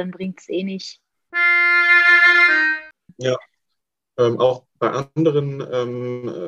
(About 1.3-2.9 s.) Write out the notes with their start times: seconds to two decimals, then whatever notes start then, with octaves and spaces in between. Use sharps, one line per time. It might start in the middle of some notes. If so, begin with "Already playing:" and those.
1.35 F4
2.33 F4
2.49 D#4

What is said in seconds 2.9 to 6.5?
Ja, ähm, auch bei anderen ähm,